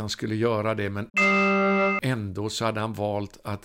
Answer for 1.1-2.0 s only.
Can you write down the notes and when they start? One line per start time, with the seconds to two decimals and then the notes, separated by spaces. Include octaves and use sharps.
1.17 G3 D#6 C7 E7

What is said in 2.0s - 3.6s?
ändå så hade han valt att